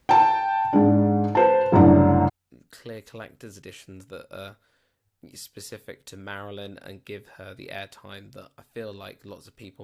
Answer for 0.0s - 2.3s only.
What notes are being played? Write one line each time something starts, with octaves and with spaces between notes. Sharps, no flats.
G5 A5
G#2 G#3 D4
B4 C5 A5
F#1 C2 F#2 A2 D4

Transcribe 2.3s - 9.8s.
clear collector's editions that are specific to Marilyn and give her the airtime that I feel like lots of people